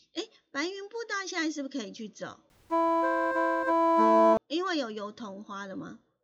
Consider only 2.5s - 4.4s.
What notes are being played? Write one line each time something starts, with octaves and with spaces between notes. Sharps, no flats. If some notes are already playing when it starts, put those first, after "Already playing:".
E4
C5
E4
E4
A3